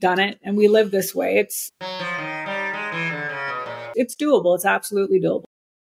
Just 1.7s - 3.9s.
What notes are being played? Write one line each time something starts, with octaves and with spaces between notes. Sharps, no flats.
F#3
F3
D#3
G3
G#3
E3
D3
C#3
B2
A#2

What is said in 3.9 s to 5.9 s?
it's doable. It's absolutely doable.